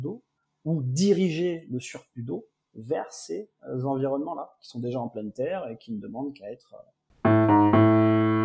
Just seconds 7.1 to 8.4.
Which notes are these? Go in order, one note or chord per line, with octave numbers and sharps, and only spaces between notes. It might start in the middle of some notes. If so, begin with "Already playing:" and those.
A2
G#2
A2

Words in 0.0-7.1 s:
d'eau ou diriger le surplus d'eau vers ces euh, environnements-là, qui sont déjà en pleine terre et qui ne demandent qu'à être, euh,